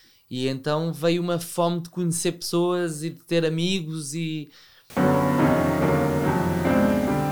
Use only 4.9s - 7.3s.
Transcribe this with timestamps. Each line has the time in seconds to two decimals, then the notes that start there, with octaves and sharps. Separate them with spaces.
4.97 G1 F#2 D3 F#3 B3 C#4
5.39 G1 F2 C3 D#3 C#4 D#4
5.80 E1 D#2 D3 F#3 A#3
6.23 F2 C3 D#3 F#3
6.65 C#2 B2 G#3 C4 D4
7.07 D3 G3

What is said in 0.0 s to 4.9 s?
E então veio uma fome de conhecer pessoas e de ter amigos e,